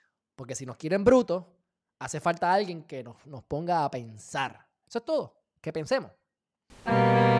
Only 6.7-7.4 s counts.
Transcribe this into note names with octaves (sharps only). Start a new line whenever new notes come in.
B2 G3 A#3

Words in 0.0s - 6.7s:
Porque si nos quieren brutos, hace falta alguien que nos, ponga a pensar. Eso es todo, que pensemos.